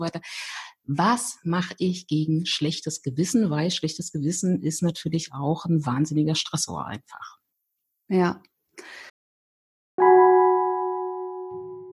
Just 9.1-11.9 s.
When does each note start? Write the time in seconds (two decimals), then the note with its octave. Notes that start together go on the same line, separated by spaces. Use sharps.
9.98 F#4 G#5 B5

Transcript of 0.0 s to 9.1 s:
weiter. Was mache ich gegen schlechtes Gewissen? Weil schlechtes Gewissen ist natürlich auch ein wahnsinniger Stressor einfach. Ja.